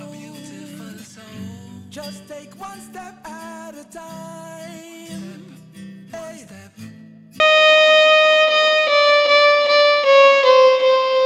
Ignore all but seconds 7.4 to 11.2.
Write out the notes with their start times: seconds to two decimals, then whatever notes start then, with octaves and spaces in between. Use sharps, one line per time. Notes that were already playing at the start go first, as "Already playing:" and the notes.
Already playing: D#5
8.50 D#5
8.89 D5
9.27 D5
9.67 D5
10.05 C#5
10.45 C5
10.83 C5